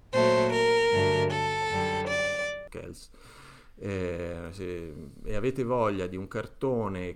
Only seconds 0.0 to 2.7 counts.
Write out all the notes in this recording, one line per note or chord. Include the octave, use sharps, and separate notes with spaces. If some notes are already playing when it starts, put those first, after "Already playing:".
A#2 F#3 A3 C5
A#4
G2 D3 F#3 A3
A4
F#2 D3 G3
D5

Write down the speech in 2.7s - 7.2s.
Kells. Eh, se, e avete voglia di un cartone